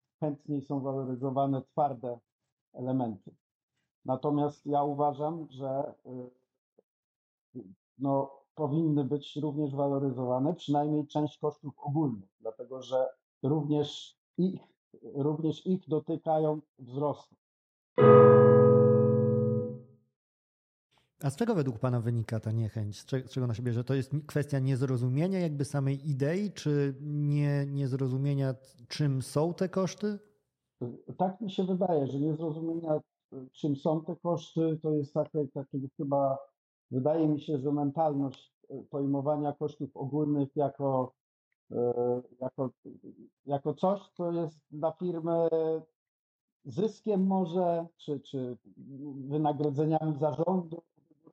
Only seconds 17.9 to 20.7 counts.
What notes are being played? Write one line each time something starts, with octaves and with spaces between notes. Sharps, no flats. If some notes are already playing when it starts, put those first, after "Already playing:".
A2 C3 G#4 B4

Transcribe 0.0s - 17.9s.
chętniej są waloryzowane twarde elementy. Natomiast ja uważam, że y, no, powinny być również waloryzowane przynajmniej część kosztów ogólnych, dlatego że również ich, również ich dotykają wzrostu.